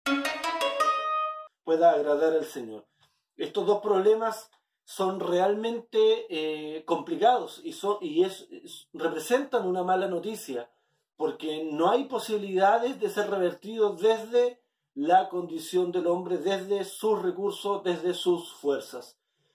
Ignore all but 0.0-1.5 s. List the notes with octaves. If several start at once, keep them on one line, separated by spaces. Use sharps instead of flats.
C#4
D#4
E4
C#5
D#5